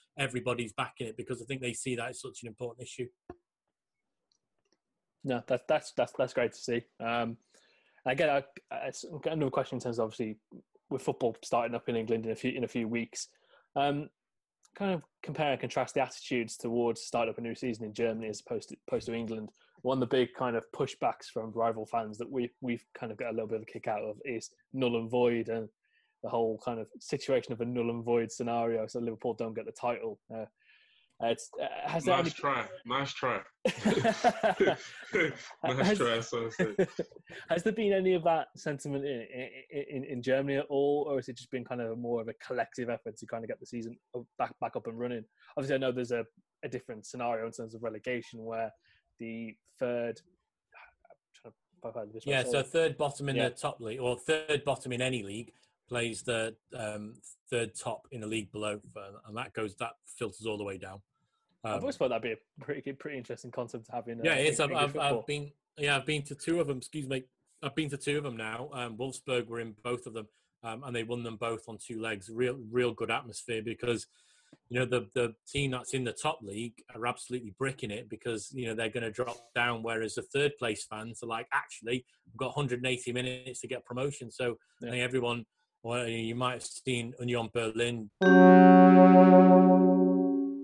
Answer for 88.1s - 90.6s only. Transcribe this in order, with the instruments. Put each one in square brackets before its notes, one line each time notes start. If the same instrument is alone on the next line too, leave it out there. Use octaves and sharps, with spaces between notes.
[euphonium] F#3 [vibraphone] C#4 G4